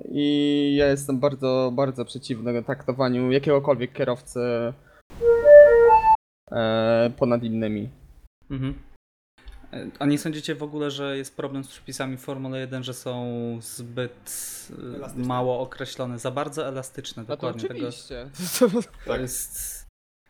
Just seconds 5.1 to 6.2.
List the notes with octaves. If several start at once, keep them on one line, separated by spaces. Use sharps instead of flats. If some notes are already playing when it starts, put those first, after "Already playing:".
A#4
D5
A#4
A5